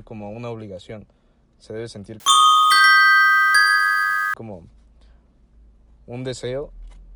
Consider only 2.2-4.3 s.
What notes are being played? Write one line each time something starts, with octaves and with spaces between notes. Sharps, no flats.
C#6 D#6 G7
G6 B6 G7
B6
G#6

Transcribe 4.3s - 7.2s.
como un deseo